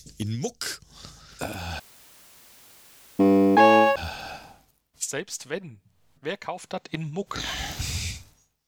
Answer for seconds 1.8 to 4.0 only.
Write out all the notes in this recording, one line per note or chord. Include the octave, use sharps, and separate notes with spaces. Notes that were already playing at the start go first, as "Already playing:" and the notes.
G2
A2 C#5 G#5